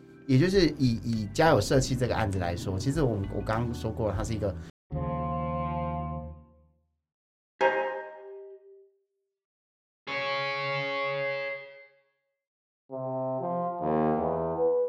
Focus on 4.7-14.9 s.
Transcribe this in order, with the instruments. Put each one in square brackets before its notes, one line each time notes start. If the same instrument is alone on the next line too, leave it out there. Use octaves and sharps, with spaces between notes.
[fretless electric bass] D#2 C#3 [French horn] F3
[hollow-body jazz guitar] G4 D#5 [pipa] C5 G#5 A#5
[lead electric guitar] G#4 C#5
[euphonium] C3
F3
D#2
E2
B4